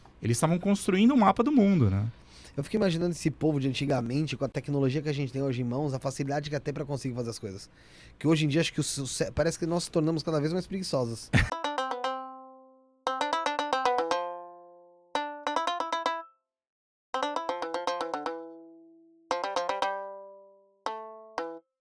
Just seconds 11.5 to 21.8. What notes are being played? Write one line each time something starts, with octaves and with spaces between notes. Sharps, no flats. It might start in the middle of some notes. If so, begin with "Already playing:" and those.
E4
D4
C4
B3
C4
C4
D4
E4
D4
D4
C4
B3
E3
F3
D4
D4
E4
F4
E4
E4
E4
C4
D4
E4
F3
E3
F3
F3
E3
D3
E3
F3
G3
F3
G3
G3
A3
E3